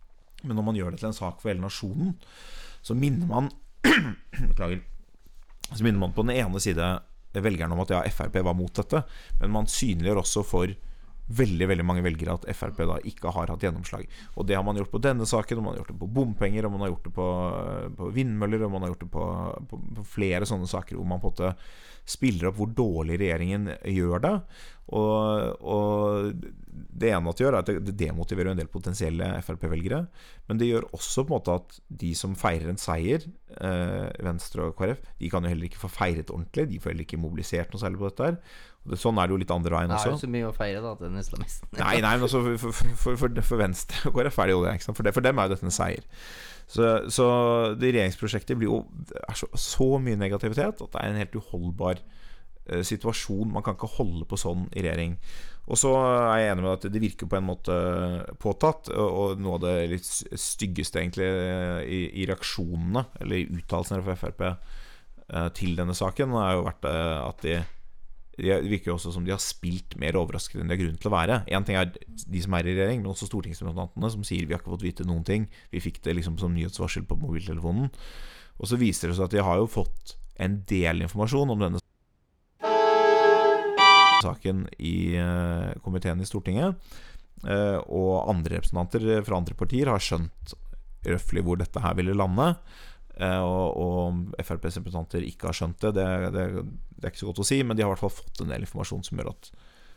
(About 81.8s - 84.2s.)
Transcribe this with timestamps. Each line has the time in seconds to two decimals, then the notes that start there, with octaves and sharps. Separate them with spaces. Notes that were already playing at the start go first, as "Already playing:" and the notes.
82.65 E4 G#4 A4
83.78 G5 B5 D6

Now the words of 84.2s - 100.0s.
saken i uh, komiteen i Stortinget. Uh, og andre representanter fra andre partier har skjønt røftlig hvor dette her ville lande. Uh, og, og FrPs representanter ikke har skjønt det, det, det, det er ikke så godt å si, men de har i hvert fall fått en del informasjon som gjør at